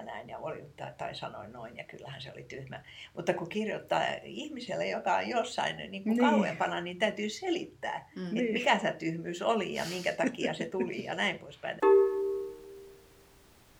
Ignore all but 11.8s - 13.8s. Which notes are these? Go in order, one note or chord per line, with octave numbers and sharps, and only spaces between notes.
D#4 G4 A#4